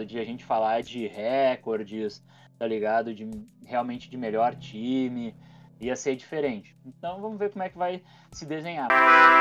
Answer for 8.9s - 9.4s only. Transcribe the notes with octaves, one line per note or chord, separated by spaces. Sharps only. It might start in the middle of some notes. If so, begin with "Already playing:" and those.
Already playing: C4 E4 G4
B4